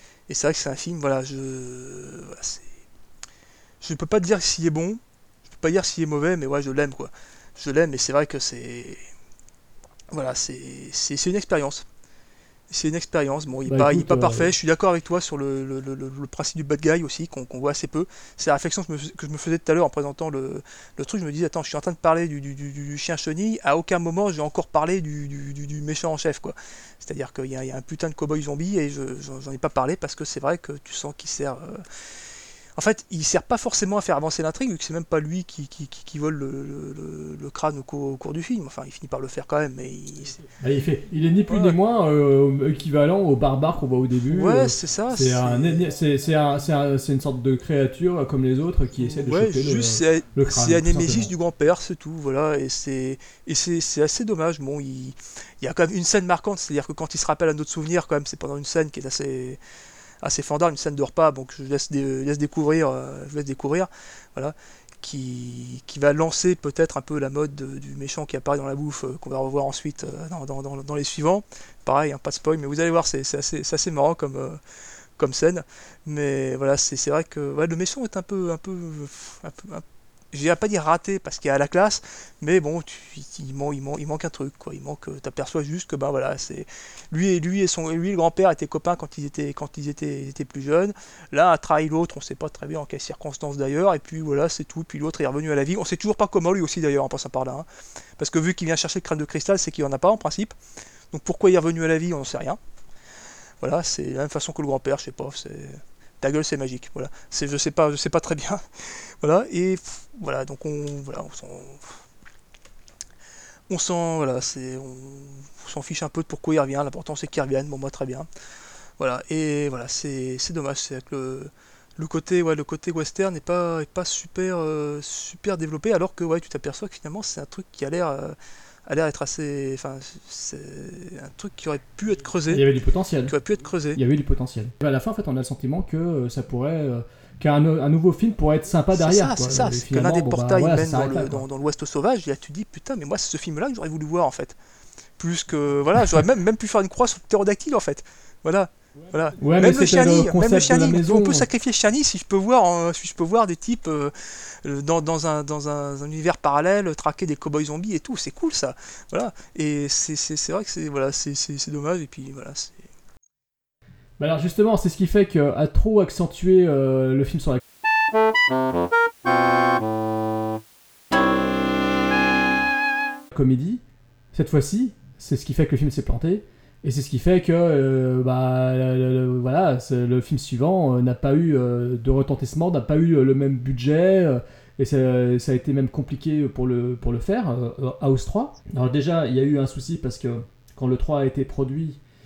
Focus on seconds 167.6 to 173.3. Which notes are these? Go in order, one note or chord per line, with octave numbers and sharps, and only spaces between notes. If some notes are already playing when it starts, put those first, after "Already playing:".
A5
A3
B5
C3
F2
A#4
B2 C4 F4 C#6 G6
A2
C2 D#3 C4 D4 E4 C#5
G#5